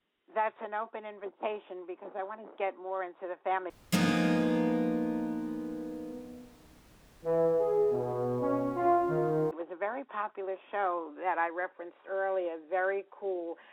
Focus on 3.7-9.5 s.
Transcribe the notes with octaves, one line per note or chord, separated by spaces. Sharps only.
F3 G#3 A#3 B3 D#4
E3
G#4
B2
C#4
F4
D#3